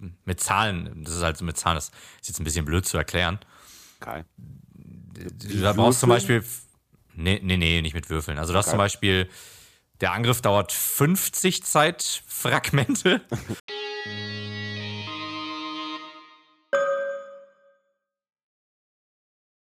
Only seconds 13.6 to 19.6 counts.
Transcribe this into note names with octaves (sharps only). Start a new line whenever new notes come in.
C#4 G#4
G#2
A#4 D#5
D#4 C6 D#6
C#5 D#6